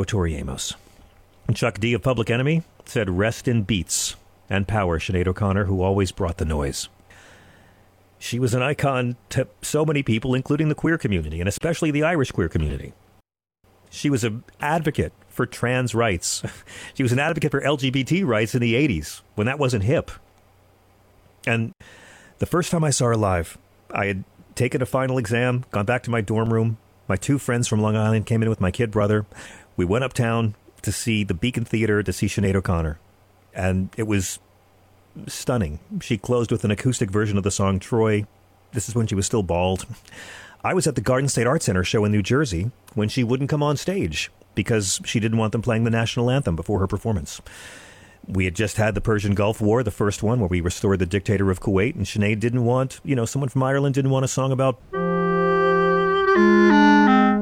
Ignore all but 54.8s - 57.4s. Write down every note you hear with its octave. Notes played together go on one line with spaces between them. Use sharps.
F3 G4
G4
G#3 F4
D4
C4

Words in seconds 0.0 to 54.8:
Tori Amos. Chuck D of Public Enemy said, Rest in beats and power, Sinead O'Connor, who always brought the noise. She was an icon to so many people, including the queer community, and especially the Irish queer community. She was an advocate for trans rights. she was an advocate for LGBT rights in the 80s when that wasn't hip. And the first time I saw her live, I had taken a final exam, gone back to my dorm room. My two friends from Long Island came in with my kid brother. We went uptown to see the Beacon Theater to see Sinead O'Connor. And it was stunning. She closed with an acoustic version of the song Troy. This is when she was still bald. I was at the Garden State Art Center show in New Jersey when she wouldn't come on stage because she didn't want them playing the national anthem before her performance. We had just had the Persian Gulf War, the first one, where we restored the dictator of Kuwait, and Sinead didn't want, you know, someone from Ireland didn't want a song about